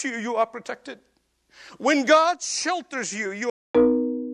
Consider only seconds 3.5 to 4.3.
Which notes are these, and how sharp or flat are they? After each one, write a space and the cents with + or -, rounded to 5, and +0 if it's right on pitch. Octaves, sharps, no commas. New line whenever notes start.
B3 +40 D#4 +0 A#4 +45